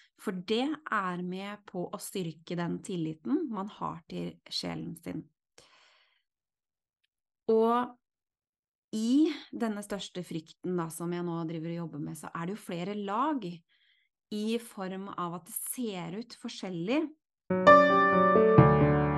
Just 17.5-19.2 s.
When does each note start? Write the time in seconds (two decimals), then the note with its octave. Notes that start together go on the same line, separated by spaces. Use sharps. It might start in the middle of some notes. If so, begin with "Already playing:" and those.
Already playing: F#3
17.67 C#4 D5
17.90 G4
18.13 F#3
18.35 A3
18.58 D2
18.81 D3